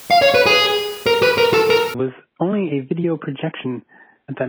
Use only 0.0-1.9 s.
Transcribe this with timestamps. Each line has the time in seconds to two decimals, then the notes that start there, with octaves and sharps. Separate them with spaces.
0.11 F5
0.22 C#5
0.34 B4
0.46 G#4
1.06 A#4
1.23 B4
1.38 A#4
1.54 A4
1.70 A#4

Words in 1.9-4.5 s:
was only a video projection at that